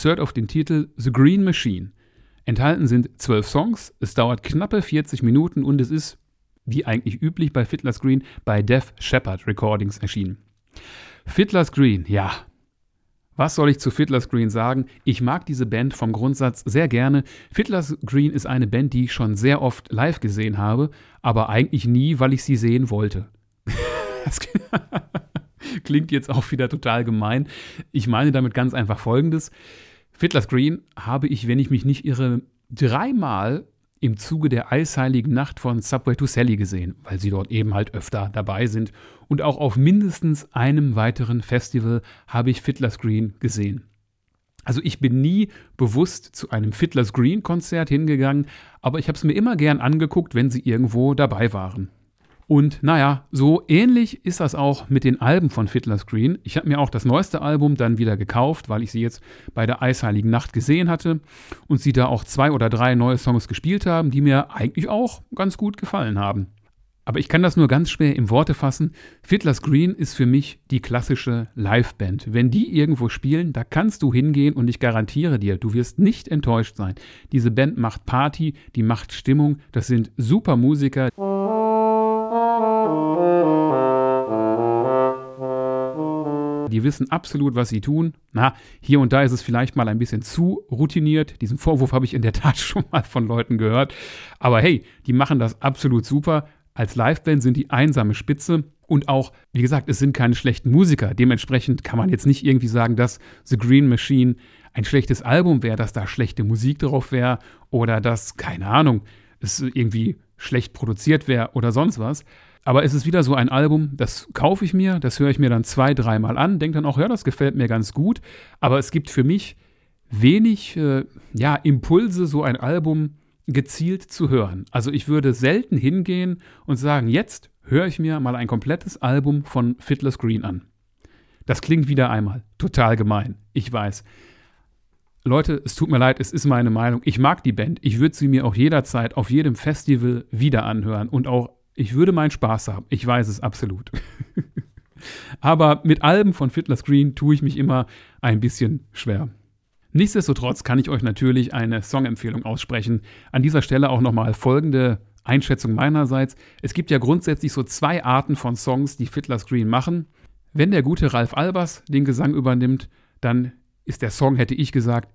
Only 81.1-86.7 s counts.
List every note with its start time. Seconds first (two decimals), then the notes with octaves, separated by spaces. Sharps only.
81.19 G3
81.47 A3
82.31 A#3
82.59 A3
82.87 D#3
83.15 F3
83.43 D#3
83.71 C3
84.28 A2
84.55 A#2
84.83 C3
85.39 C3
85.95 D#3
86.23 D3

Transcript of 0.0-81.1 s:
hört auf den Titel The Green Machine. Enthalten sind zwölf Songs, es dauert knappe 40 Minuten und es ist, wie eigentlich üblich bei Fiddler's Green, bei Def Shepard Recordings erschienen. Fiddler's Green, ja, was soll ich zu Fiddler's Green sagen? Ich mag diese Band vom Grundsatz sehr gerne. Fiddler's Green ist eine Band, die ich schon sehr oft live gesehen habe, aber eigentlich nie, weil ich sie sehen wollte. klingt jetzt auch wieder total gemein. Ich meine damit ganz einfach Folgendes. Fiddler's Green habe ich, wenn ich mich nicht irre, dreimal im Zuge der eisheiligen Nacht von Subway to Sally gesehen, weil sie dort eben halt öfter dabei sind. Und auch auf mindestens einem weiteren Festival habe ich Fiddler's Green gesehen. Also ich bin nie bewusst zu einem Fiddler's Green Konzert hingegangen, aber ich habe es mir immer gern angeguckt, wenn sie irgendwo dabei waren. Und naja, so ähnlich ist das auch mit den Alben von Fiddler's Green. Ich habe mir auch das neueste Album dann wieder gekauft, weil ich sie jetzt bei der Eisheiligen Nacht gesehen hatte und sie da auch zwei oder drei neue Songs gespielt haben, die mir eigentlich auch ganz gut gefallen haben. Aber ich kann das nur ganz schwer in Worte fassen. Fiddler's Green ist für mich die klassische Liveband. Wenn die irgendwo spielen, da kannst du hingehen und ich garantiere dir, du wirst nicht enttäuscht sein. Diese Band macht Party, die macht Stimmung. Das sind super Musiker,